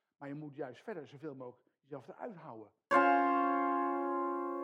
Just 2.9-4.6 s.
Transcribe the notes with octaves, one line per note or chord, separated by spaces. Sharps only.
C#4 F4 C5 C#5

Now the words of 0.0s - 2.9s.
Maar je moet juist verder zoveel mogelijk jezelf eruit houden.